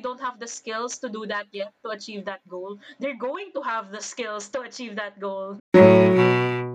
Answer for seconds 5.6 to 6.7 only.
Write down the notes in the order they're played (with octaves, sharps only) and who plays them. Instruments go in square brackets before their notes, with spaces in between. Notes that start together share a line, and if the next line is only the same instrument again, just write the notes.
[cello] A2 [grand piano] F#3
[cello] B2